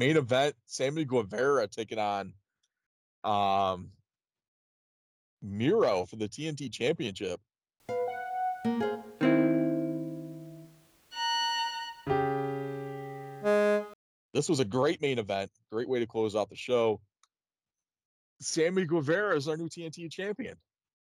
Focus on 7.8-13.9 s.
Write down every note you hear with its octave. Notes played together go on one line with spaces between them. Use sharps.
B4 F5
F#5
A#3
G#4 C5 F5
D#3 C4 E4
A#5 F#6
C#3 G4
G#3